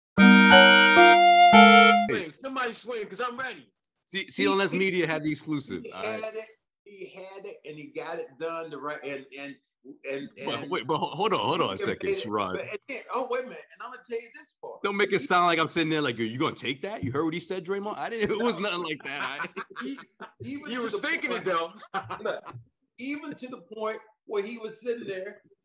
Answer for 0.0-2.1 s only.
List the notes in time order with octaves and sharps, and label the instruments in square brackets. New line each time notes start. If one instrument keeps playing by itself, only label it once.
[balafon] G3 B3 [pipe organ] D#4 A#4
[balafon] C#5 F#5 A5 [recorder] F#6
[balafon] F4 [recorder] F5
[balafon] G#3 G#5 A5 [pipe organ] A4 A#4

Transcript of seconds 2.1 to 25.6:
swing, somebody swing, because I'm ready. C- CLNS Media had the exclusive. He All right. had it. He had it, and he got it done the right. And and and, But and wait, but hold on, hold on a second, Sherrod. But, oh wait a minute, and I'm gonna tell you this part. Don't make it sound like I'm sitting there like Are you gonna take that. You heard what he said, Draymond? I didn't. It was nothing like that. I, He- even You to was thinking point- it though. Look, even to the point where he was sitting there